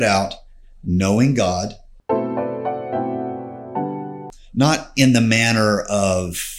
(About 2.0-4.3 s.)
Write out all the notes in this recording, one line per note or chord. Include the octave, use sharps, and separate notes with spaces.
B2 A3 C4 E4 A4 C5
B4 D5
D5 F#5
B2 A3 C4 E4 E5 G5
D3 G3 B3 D4 F#5 A5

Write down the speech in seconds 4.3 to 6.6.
not in the manner of